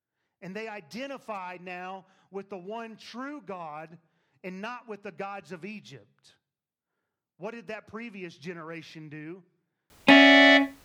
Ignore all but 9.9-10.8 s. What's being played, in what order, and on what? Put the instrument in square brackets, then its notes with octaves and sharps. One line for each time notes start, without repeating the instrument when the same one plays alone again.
[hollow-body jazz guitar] C#4 [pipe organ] D5 E5 F#5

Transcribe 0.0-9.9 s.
And they identified now with the one true God and not with the gods of Egypt. What did that previous generation do?